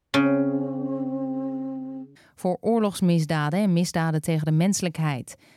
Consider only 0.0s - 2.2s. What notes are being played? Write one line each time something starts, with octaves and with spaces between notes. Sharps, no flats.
C#3 C4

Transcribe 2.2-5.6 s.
voor oorlogsmisdaden en misdaden tegen de menselijkheid.